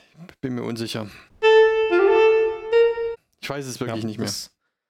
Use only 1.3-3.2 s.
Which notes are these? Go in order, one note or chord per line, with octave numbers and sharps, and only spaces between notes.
A4
F4
G4
A4
A#4